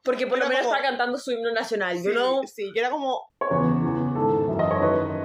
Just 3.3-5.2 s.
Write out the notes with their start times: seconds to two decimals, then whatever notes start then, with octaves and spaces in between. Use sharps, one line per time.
3.41 C#5
3.50 E2 C#3 E3 B4
3.83 E2 C#3 E3
4.16 G#2 D#3 A4
4.48 F#2 E3 E5
4.59 D#5
4.71 C#5
4.81 F#2 D#3 B4